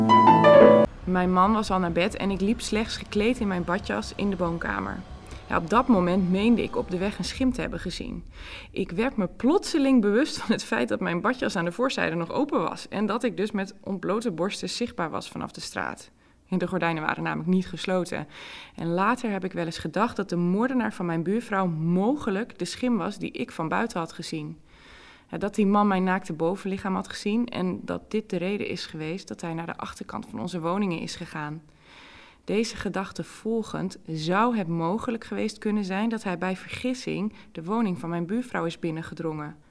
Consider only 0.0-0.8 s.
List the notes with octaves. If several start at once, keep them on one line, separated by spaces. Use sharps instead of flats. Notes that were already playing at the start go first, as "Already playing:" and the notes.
Already playing: A2
B5
E3 A5
D5
C#5
A2 B4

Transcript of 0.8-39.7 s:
Mijn man was al naar bed en ik liep slechts gekleed in mijn badjas in de woonkamer. Op dat moment meende ik op de weg een schim te hebben gezien. Ik werd me plotseling bewust van het feit dat mijn badjas aan de voorzijde nog open was en dat ik dus met ontblote borsten zichtbaar was vanaf de straat. De gordijnen waren namelijk niet gesloten. En later heb ik wel eens gedacht dat de moordenaar van mijn buurvrouw mogelijk de schim was die ik van buiten had gezien. Dat die man mijn naakte bovenlichaam had gezien en dat dit de reden is geweest dat hij naar de achterkant van onze woningen is gegaan. Deze gedachte volgend zou het mogelijk geweest kunnen zijn dat hij bij vergissing de woning van mijn buurvrouw is binnengedrongen,